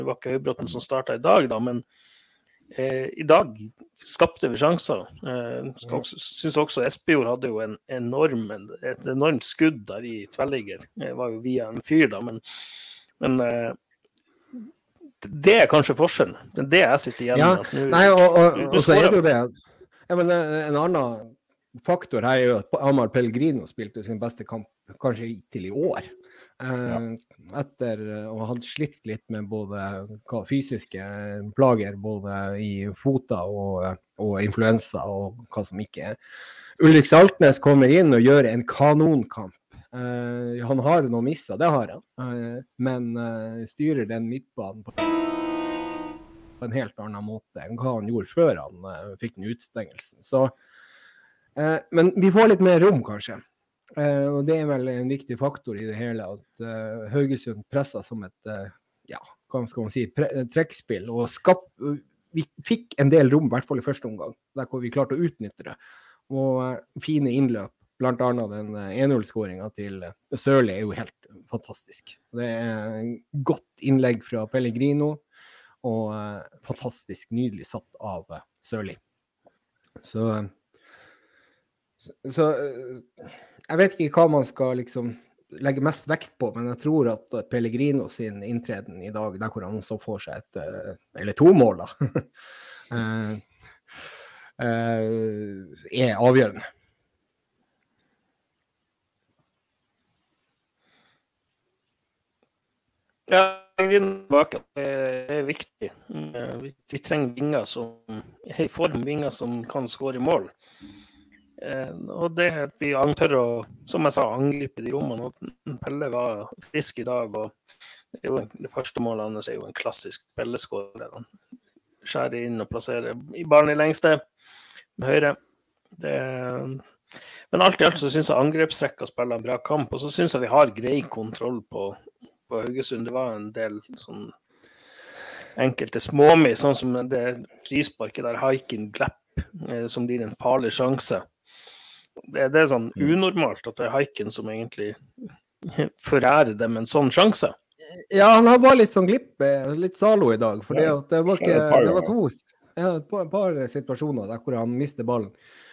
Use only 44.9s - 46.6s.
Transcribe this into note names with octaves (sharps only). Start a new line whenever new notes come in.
F3 B3 D#4 E4